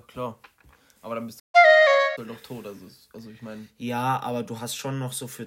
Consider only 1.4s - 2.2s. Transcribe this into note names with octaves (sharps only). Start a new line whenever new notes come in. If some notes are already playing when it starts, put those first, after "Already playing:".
F5
D#5
C#5